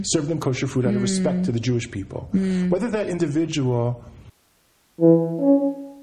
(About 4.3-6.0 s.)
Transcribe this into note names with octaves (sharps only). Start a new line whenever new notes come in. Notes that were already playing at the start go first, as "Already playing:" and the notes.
E3
C#4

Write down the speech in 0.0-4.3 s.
served them kosher food out of respect mm. to the Jewish people. Mm. Whether that individual